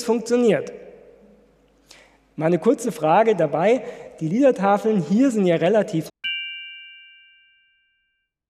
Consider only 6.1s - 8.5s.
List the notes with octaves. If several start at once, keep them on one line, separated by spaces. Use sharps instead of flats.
G6 D7 F7 F#7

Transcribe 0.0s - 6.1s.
funktioniert? Mal eine kurze Frage dabei. Die Liedertafeln hier sind ja relativ